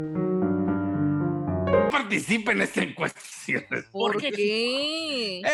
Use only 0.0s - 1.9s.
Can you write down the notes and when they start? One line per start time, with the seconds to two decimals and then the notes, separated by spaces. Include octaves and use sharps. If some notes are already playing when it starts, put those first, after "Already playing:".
Already playing: D#3 A#4
0.15 F#3
0.42 G2
0.68 G2
0.94 D3
1.20 F3
1.47 F#2
1.67 C#5
1.73 G#3 A#4 C5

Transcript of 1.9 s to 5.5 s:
participe en esta encuesta. ¿Por ¿Por qué? qué?